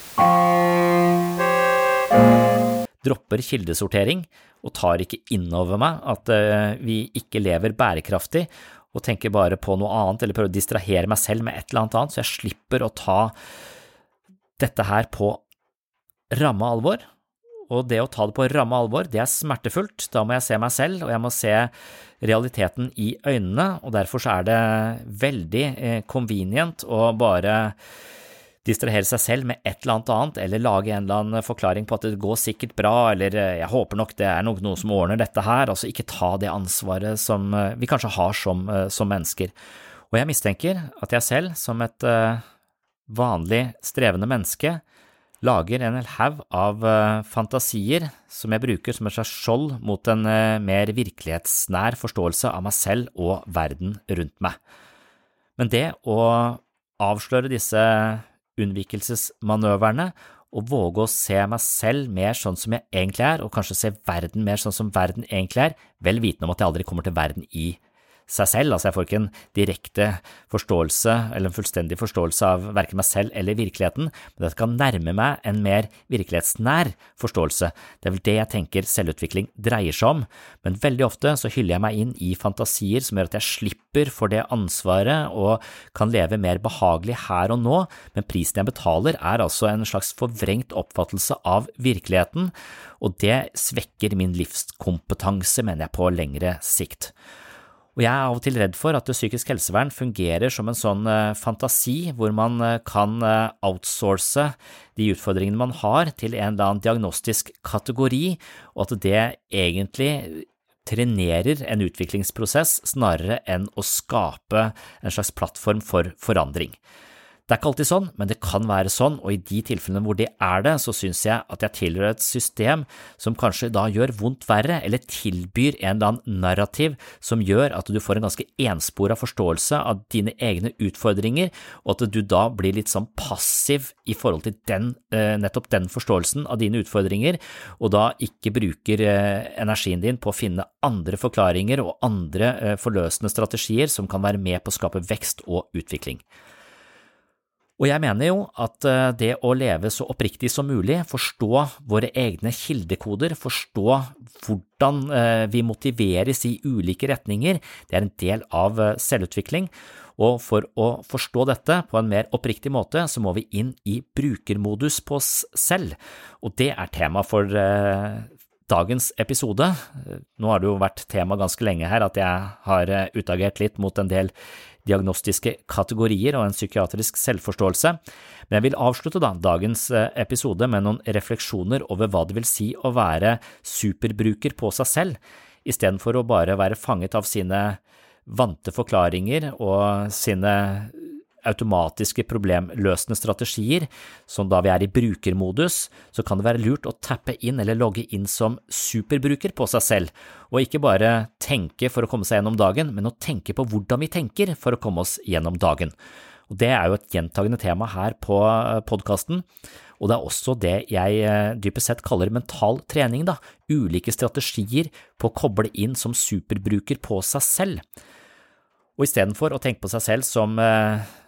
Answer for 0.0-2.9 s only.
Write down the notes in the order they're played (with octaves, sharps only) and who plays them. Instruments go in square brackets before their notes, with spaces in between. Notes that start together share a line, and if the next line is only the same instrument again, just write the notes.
[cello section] F3 [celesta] F5 G5 C#6
[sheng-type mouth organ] G4 C5 C#5
[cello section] A#2 G#3 [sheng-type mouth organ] G#4 D5 [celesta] C5 F5